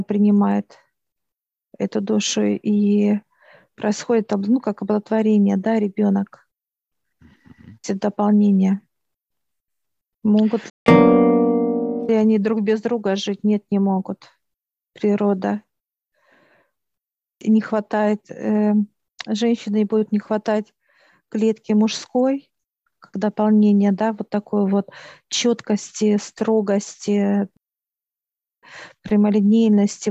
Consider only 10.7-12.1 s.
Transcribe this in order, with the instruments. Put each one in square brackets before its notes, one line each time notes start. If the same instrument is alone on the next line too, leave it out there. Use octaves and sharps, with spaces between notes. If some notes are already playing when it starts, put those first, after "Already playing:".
[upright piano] F#3 B3 D4 [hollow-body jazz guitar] A#3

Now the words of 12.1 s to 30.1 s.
ли они друг без друга жить? Нет, не могут. Природа. Не хватает, э, женщине будет не хватать клетки мужской, как дополнение, да, вот такой вот четкости, строгости, прямолинейности,